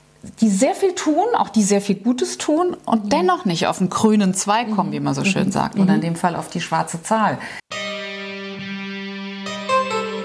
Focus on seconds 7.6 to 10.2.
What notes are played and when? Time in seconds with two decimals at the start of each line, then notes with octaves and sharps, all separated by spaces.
7.71 G3 D#5
8.59 G3
9.46 D#5
9.69 C5
9.91 A4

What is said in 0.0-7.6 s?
die sehr viel tun, auch die sehr viel Gutes tun und mhm. dennoch nicht auf den grünen Zweig kommen, wie man so schön mhm. sagt, oder in mhm. dem Fall auf die schwarze Zahl.